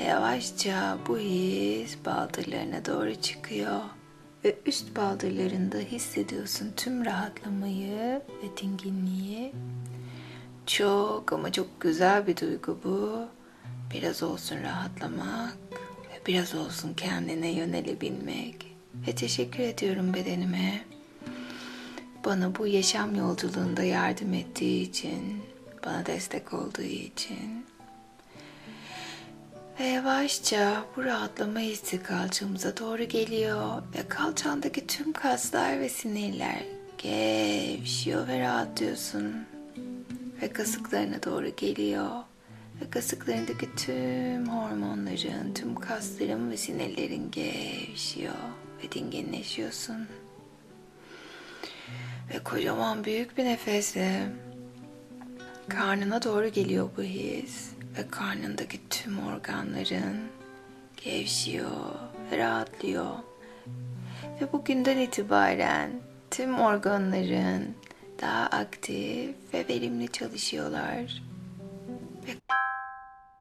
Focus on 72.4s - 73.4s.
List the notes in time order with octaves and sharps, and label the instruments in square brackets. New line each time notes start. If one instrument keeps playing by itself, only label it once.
[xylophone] G5 C6 E6 G6 G#6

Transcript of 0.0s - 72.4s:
yavaşça bu his baldırlarına doğru çıkıyor. Ve üst baldırlarında hissediyorsun tüm rahatlamayı ve dinginliği. Çok ama çok güzel bir duygu bu. Biraz olsun rahatlamak ve biraz olsun kendine yönelebilmek. Ve teşekkür ediyorum bedenime. Bana bu yaşam yolculuğunda yardım ettiği için, bana destek olduğu için. Ve yavaşça bu rahatlama hissi kalçamıza doğru geliyor ve kalçandaki tüm kaslar ve sinirler gevşiyor ve rahatlıyorsun. Ve kasıklarına doğru geliyor. Ve kasıklarındaki tüm hormonların, tüm kasların ve sinirlerin gevşiyor ve dinginleşiyorsun. Ve kocaman büyük bir nefesle karnına doğru geliyor bu his ve karnındaki tüm organların gevşiyor rahatlıyor. Ve bugünden itibaren tüm organların daha aktif ve verimli çalışıyorlar. Ve